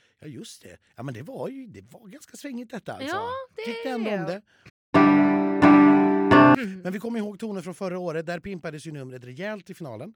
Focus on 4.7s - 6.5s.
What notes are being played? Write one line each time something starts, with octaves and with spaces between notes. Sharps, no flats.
D3 G3 E4 G4
D3 G3 E4 G4
C3 A3 D4